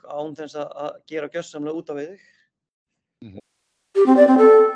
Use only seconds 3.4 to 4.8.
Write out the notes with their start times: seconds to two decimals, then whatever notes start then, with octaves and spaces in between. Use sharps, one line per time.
3.96 G4
4.06 C4
4.17 D5
4.27 C4
4.38 A4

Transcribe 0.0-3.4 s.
án þess að- gera gjössamlega út af við þig mm